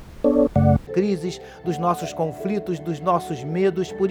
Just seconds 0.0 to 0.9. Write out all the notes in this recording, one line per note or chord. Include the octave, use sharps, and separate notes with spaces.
B3 D4 A4 C#5 D5
F#2 C#3 A3 D5 F#5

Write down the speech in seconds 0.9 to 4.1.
crises, dos nossos conflitos, dos nossos medos. Por